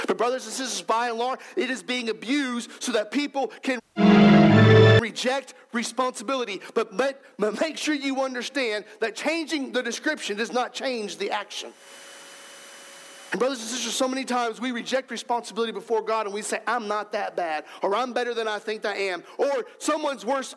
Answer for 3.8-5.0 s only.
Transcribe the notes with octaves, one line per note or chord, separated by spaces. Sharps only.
D#3 F#3 G#3 E4 F5
A2 G3 A3 A4 A5 A6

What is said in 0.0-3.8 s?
But, brothers and sisters, by and large, it is being abused so that people can